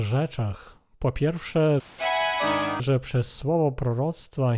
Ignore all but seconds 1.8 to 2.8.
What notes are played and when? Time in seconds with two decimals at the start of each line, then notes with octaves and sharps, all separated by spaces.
2.00 E5 F#5 G#5 B5
2.40 G#2 D#3 D4 D5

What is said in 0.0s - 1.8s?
rzeczach. Po pierwsze,